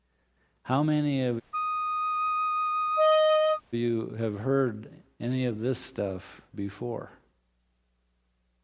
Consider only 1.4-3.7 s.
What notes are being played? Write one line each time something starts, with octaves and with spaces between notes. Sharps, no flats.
D#6
D#5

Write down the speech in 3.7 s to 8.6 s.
you have heard any of this stuff before?